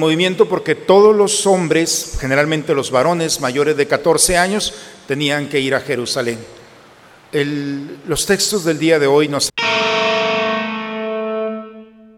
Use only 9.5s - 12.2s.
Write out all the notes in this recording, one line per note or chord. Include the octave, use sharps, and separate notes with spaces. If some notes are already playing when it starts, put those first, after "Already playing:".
A3 A#4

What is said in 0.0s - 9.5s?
movimiento porque todos los hombres, generalmente los varones mayores de 14 años, tenían que ir a Jerusalén. Los textos del día de hoy nos